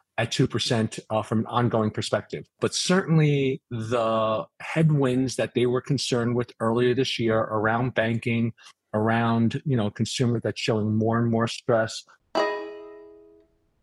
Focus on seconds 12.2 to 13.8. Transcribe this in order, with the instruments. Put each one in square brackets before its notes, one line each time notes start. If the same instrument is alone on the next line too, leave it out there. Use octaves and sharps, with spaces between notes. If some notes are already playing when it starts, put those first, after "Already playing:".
[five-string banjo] E4 G#4 D#5